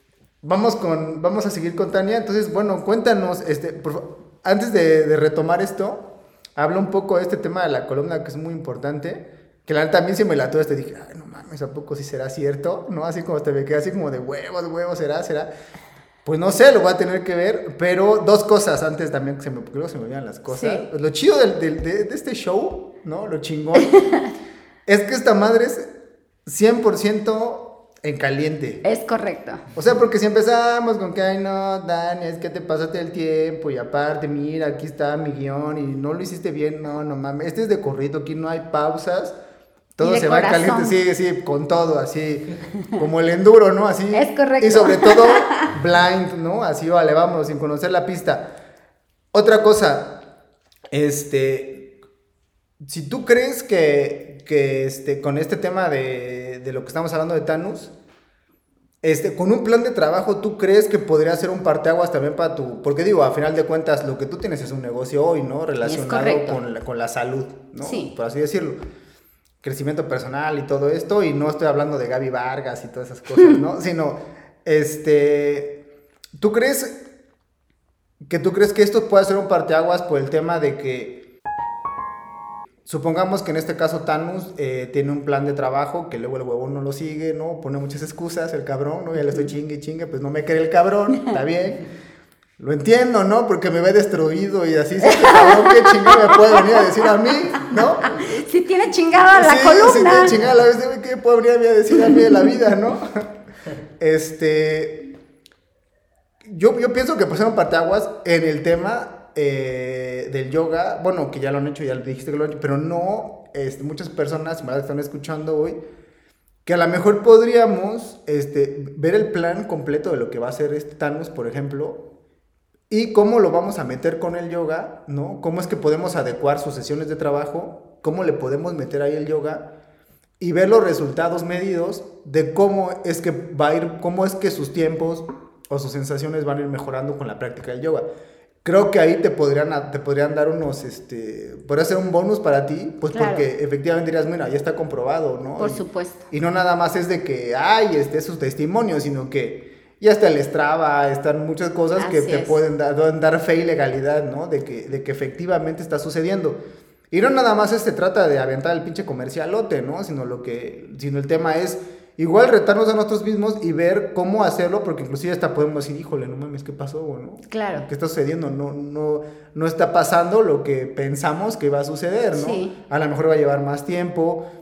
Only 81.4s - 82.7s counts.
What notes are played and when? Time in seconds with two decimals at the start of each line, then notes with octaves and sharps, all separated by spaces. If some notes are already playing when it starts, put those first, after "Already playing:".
81.45 G#5
81.59 A#5
81.85 C#6
81.98 C6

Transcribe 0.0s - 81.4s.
vamos con, vamos a seguir con Tania. Entonces, bueno, cuéntanos, este, antes de, de retomar esto, habla un poco de este tema de la columna que es muy importante. Que la también se me la tuve, te dije, ay, no mames, ¿a poco sí será cierto? ¿No? Así como te me quedé así como de huevos, huevos, ¿será? ¿Será? Pues no sé, lo voy a tener que ver, pero dos cosas antes también que se me, creo que se me olvidan las cosas. Lo chido de, de, este show, ¿no? Lo chingón, es que esta madre es 100% en caliente. Es correcto. O sea, porque si empezamos con que, ay, no, Dani, es que te pasaste el tiempo y aparte, mira, aquí está mi guion y no lo hiciste bien, no, no mames. Este es de corrido, aquí no hay pausas. Todo se va caliente, sí, sí, con todo, así, como el enduro, ¿no? Así. Es correcto. Y sobre todo, blind, ¿no? Así, vale, vamos, sin conocer la pista. Otra cosa, este, si tú crees que, que este, con este tema de de, lo que estamos hablando de Thanos, este, con un plan de trabajo, ¿tú crees que podría ser un parteaguas también para tu...? Porque digo, a final de cuentas, lo que tú tienes es un negocio hoy, ¿no? Relacionado con la, con la salud, ¿no? Sí. Por así decirlo. Crecimiento personal y todo esto, y no estoy hablando de Gaby Vargas y todas esas cosas, ¿no? Sino, este... ¿Tú crees que tú crees que esto puede ser un parteaguas por el tema de que